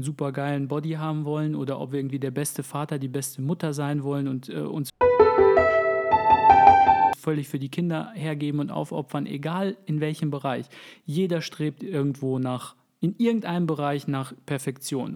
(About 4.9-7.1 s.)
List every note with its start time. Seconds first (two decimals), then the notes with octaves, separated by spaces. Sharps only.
5.01 B4
5.19 A4
5.38 G4
5.57 E5
6.11 A5
6.30 A5
6.50 G5
6.67 G5
6.87 A5